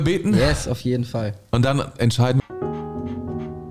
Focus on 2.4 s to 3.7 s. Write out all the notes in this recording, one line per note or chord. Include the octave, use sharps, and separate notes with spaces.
F#4
D#2 D#3 G#4
F#1 E2 B2
D#2 D#3 F#4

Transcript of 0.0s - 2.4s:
beten? Yes, auf jeden Fall. Und dann entscheiden